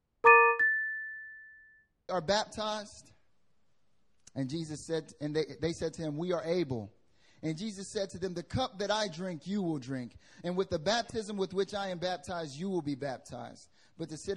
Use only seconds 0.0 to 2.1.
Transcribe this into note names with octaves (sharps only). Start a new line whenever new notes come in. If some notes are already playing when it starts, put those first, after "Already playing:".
A#4 A#5 D6 A6 D#7
A6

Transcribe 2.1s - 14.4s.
are baptized? And Jesus said, and they, they said to him, We are able. And Jesus said to them, The cup that I drink, you will drink. And with the baptism with which I am baptized, you will be baptized. But to sit